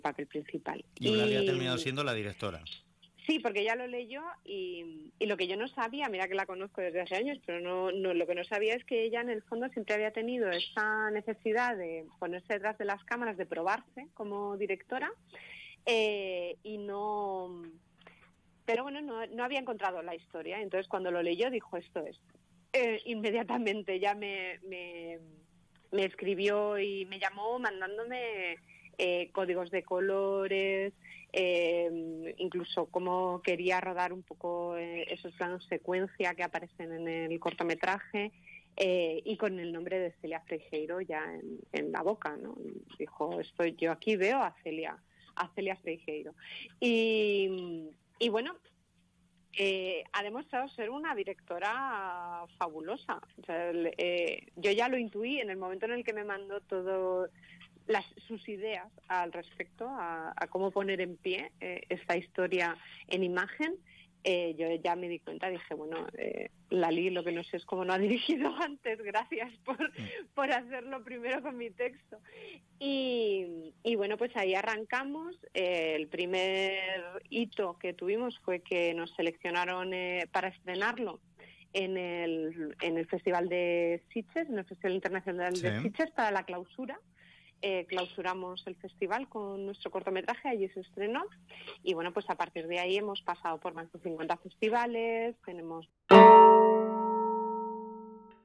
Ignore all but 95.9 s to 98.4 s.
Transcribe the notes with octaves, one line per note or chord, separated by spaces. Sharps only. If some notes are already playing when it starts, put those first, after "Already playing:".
G3 A3 A4 A#5